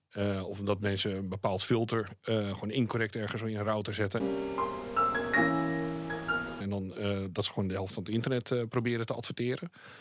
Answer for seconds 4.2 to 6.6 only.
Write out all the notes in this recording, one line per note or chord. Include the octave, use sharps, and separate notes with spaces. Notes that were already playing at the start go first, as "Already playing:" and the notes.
Already playing: C3 G3 A#3 C#4
C6
E6
G#6
E3 A#3 C#4 A#6
G#6
F6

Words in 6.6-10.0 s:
En dan dat ze gewoon de helft van het internet proberen te adverteren.